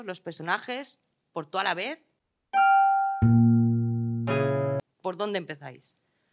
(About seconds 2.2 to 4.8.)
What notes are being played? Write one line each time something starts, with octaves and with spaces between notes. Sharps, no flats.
G5 F6
A#2
C#3 E3 G#4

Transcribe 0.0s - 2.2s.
¿Los personajes? Por toda la vez,